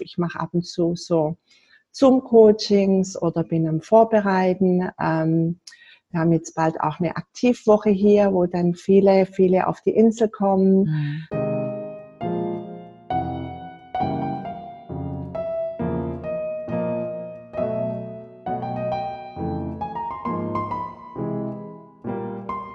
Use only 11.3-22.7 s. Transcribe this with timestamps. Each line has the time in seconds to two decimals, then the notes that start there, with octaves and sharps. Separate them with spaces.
11.31 C3 D#3 G#3 D#5
12.21 A#2 F3 G#3 F5
13.10 F2 C3 E3 F#5
13.95 F#5
14.00 F#2 C#3 E3 G3 A#3 G5
14.22 G5
14.45 F5
14.89 F2 C#3 F#3
15.35 E5
15.79 E2 C#3 F3 A#3
16.24 D#5
16.68 A#2 F3 A#3 D#5
17.53 D#5
17.57 B2 F#3 A3 E5
18.46 B2 F#3 A3 F#5
18.62 G5
18.76 D#5
18.92 G5
19.36 F2 C#3 E3 A3
19.81 G#5
19.95 A#5
20.11 C6
20.25 G#2 F3 A#3 C6
20.55 C6
20.71 B5
21.16 C3 E3 G#3
22.04 A#2 G3 A#3
22.49 C6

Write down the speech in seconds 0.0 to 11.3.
ich mache ab und zu so Zoom-Coachings oder bin am Vorbereiten. Ähm, wir haben jetzt bald auch eine Aktivwoche hier, wo dann viele, viele auf die Insel kommen. Mhm.